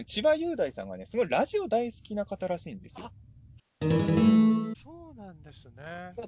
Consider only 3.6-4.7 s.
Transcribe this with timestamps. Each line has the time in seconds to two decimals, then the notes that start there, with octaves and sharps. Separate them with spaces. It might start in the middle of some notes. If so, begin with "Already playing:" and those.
3.81 D#3
3.90 E3
3.99 G#3
4.08 E3
4.17 A3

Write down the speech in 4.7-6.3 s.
なんですね。